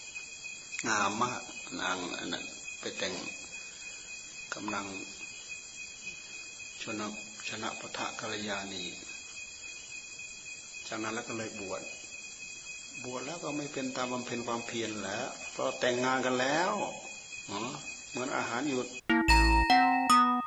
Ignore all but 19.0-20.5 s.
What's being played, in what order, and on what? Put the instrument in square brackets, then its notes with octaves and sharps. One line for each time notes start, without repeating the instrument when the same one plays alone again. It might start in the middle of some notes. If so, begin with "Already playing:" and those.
[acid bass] A#3 [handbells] E4
[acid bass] A1 [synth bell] A#5 A#6 E7
[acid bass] C4 [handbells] F#5
[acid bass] B3 [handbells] D#6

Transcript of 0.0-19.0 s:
งามมากนางอันนั้นไปแต่งกำลังชนะชนะปะทะกัลยาณีจากนั้นแล้วก็เลยบวชบวชแล้วก็ไม่เป็นตามบำเพ็ญความเพียรแล้วเพราะแต่งงานกันแล้วเหมือนอาหารอยู่